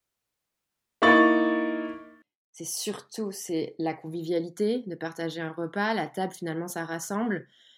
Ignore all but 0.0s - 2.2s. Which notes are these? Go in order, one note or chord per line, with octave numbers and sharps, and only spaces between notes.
A#3 D#4 E4 C#6 A6 F#7